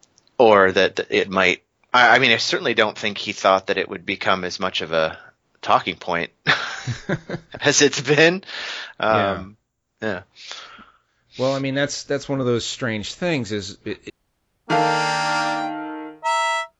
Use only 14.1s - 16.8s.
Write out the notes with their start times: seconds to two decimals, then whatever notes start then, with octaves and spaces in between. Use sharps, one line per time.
14.70 D#3 A#3 D4 A4 F5 G5
16.25 E5 A#5